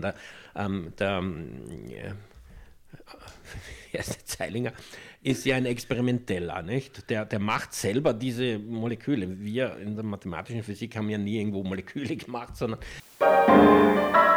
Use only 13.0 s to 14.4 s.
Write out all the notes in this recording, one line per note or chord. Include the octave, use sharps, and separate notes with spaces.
A#4 C#5 D#5 G5
D2 G2 G#3 C5
D5
E5 B5 E6 G#6 A#6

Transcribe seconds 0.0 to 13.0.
Der, ähm, der ähm, ja, wie heißt der Zeilinger ist ja ein Experimenteller, nicht? Der, der macht selber diese Moleküle. Wir in der mathematischen Physik haben ja nie irgendwo Moleküle gemacht, sondern